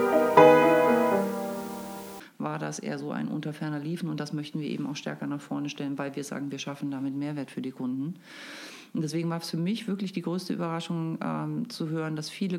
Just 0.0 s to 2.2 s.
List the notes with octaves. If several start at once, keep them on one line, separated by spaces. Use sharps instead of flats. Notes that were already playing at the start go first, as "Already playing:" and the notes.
Already playing: G3 B3 G4 A#4
D#4
D#3 G#4 B4
E4
A#3
G3